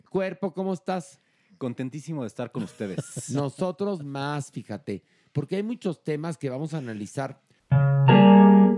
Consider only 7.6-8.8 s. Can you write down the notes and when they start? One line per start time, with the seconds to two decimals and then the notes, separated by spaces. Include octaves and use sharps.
7.72 C#3
8.08 G3 A#3 G#4 A#4 A5 A#5